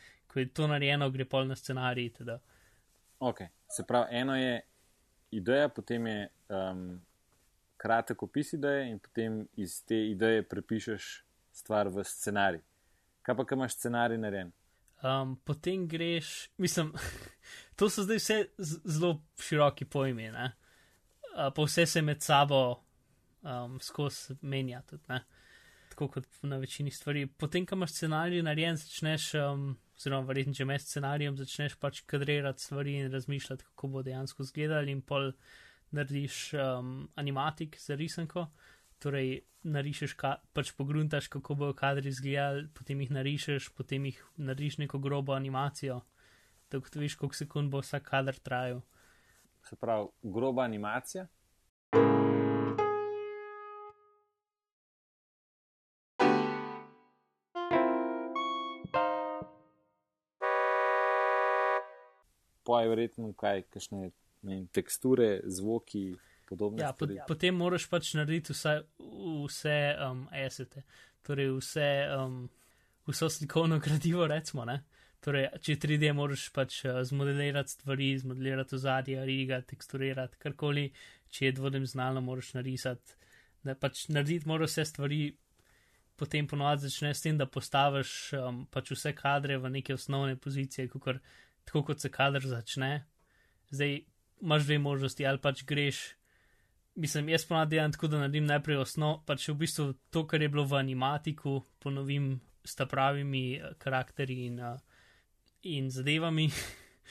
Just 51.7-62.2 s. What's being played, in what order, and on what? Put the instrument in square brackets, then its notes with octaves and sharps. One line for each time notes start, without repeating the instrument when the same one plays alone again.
[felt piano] A2 C#3 G#3 A#3
G#4
[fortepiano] D3 A3 B3 F#4 G4 B4
[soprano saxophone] F4
[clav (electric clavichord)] C4 E4 F4 [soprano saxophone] A#4
[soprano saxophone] C#6
[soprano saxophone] D#4 [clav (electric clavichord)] C5 F5
[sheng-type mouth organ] G4 B4 C#5 D#5